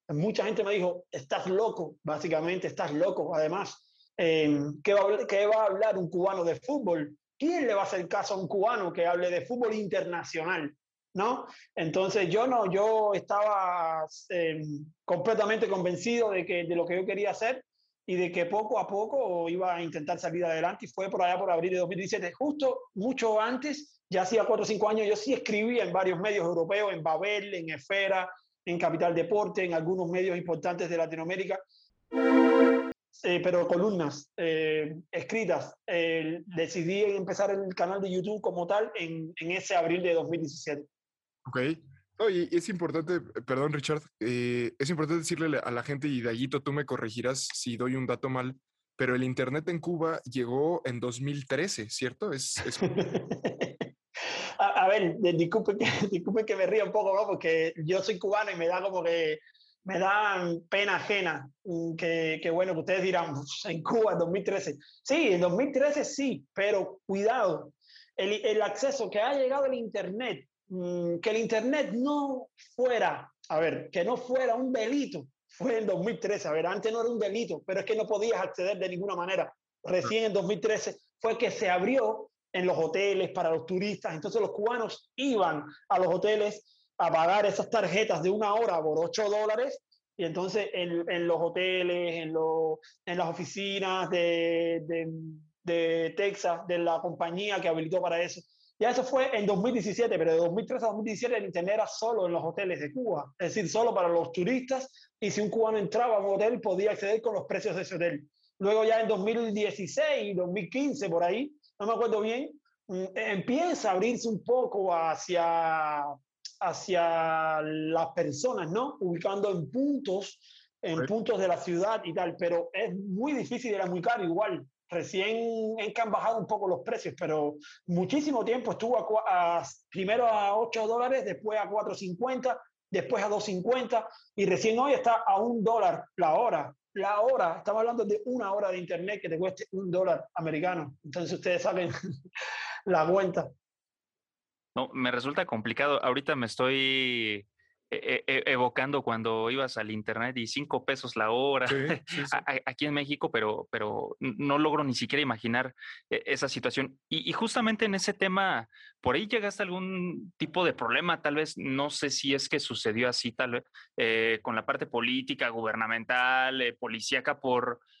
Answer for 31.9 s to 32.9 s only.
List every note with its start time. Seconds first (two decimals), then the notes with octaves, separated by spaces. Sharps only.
32.10 C4 E4 A#4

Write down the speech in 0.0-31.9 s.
Mucha gente me dijo, estás loco, básicamente estás loco. Además, em, ¿qué, va a, hablar un cubano de fútbol? ¿Quién le va a hacer caso a un cubano que hable de fútbol internacional? ¿No? Entonces yo no, yo estaba em, completamente convencido de, que, de lo que yo quería hacer y de que poco a poco iba a intentar salir adelante y fue por allá por abril de 2017, justo mucho antes, ya hacía cuatro o cinco años, yo sí escribía en varios medios europeos, en Babel, en Esfera, en Capital Deporte, en algunos medios importantes de Latinoamérica,